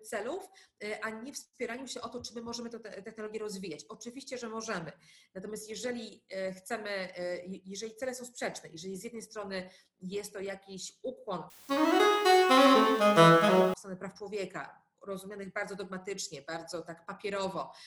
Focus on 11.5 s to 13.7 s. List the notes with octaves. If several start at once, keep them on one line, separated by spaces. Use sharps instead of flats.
C#4
D#4
E4
F#4
G#4
F#4
C4
C#4
C4
A3
G#3
E3
G#3
F#3